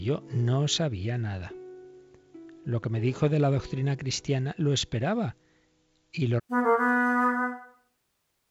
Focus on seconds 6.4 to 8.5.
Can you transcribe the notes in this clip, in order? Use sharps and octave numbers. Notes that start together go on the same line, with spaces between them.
B3
A#3
B3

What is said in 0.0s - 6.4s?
yo no sabía nada. Lo que me dijo de la doctrina cristiana lo esperaba y lo